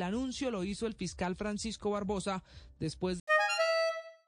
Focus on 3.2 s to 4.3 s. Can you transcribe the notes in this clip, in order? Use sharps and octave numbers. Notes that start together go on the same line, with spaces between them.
D#5
G#5
F6
E5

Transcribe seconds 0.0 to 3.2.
anuncio lo hizo el fiscal Francisco Barbosa después